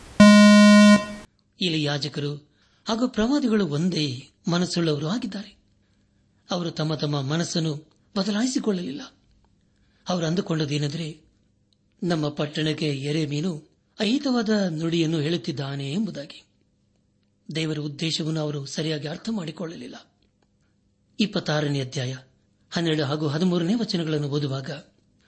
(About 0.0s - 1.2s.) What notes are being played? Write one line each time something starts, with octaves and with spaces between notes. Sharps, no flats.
G#3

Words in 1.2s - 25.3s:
ಇಲ್ಲಿ ಯಾಜಕರು ಹಾಗೂ ಪ್ರವಾದಿಗಳು ಒಂದೇ ಮನಸ್ಸುಳ್ಳವರು ಆಗಿದ್ದಾರೆ. ಅವರು ತಮ್ಮ ತಮ್ಮ ಮನಸ್ಸನ್ನು ಬದಲಾಯಿಸಿಕೊಳ್ಳಲಿಲ್ಲ. ಅವರು ಅಂದುಕೊಂಡದೇನೆಂದರೆ, ನಮ್ಮ ಪಟ್ಟಣಕ್ಕೆ ಎರೆ ಅಹಿತವಾದ ನುಡಿಯನ್ನು ಹೇಳುತ್ತಿದ್ದಾನೆ ಎಂಬುದಾಗಿ. ದೇವರ ಉದ್ದೇಶವನ್ನು ಅವರು ಸರಿಯಾಗಿ ಅರ್ಥ ಮಾಡಿಕೊಳ್ಳಲಿಲ್ಲ. ಇಪ್ಪತ್ತಾರನೇ ಅಧ್ಯಾಯ, ಹನ್ನೆರಡು ಹಾಗೂ ಹದಿಮೂರನೇ ವಚನಗಳನ್ನು ಓದುವಾಗ,